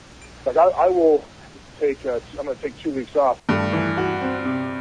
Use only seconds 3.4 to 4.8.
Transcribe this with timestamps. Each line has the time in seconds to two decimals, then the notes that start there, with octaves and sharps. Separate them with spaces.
3.49 G2 A3
3.73 E3
3.97 F#4
4.21 C4
4.45 C3